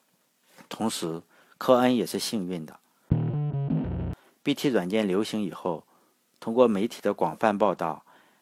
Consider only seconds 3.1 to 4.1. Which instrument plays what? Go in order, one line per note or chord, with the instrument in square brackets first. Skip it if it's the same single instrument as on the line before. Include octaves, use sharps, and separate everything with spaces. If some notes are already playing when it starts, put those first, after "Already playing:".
[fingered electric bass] A#2 D#3
D3
C#3
D#3 E3 A3 C4
B1 F2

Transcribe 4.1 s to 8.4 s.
，BT 软件流行以后，通过媒体的广泛报道，